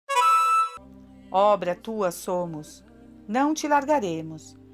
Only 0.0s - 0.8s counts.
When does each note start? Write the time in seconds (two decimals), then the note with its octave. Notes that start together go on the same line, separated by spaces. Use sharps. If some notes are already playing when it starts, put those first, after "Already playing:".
0.09 C#5
0.15 B4
0.21 E6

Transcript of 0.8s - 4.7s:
Obra tua somos, não te largaremos,